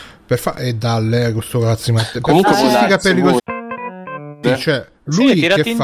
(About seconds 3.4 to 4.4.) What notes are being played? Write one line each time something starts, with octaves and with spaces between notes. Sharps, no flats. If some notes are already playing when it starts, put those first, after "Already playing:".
A#3 C5
C5
F#3 B4
D3 C5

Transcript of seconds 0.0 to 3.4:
Per fa- e dalle questo cazzo di matte- Per Comunque sti darsi capelli pure.